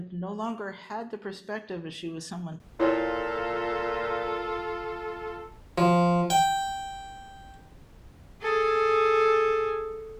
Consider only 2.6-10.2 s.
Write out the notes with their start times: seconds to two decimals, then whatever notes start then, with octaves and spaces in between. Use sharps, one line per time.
2.80 A#2 E4 F4 A4 C#5
5.78 F3
6.30 G5
8.42 G#4 A4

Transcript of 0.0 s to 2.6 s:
no longer had the perspective that she was someone